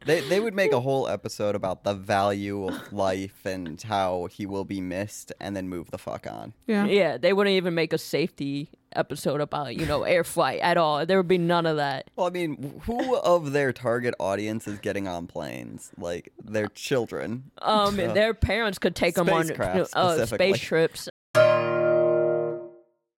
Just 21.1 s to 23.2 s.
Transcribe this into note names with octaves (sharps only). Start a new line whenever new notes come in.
A#2 D#3 F4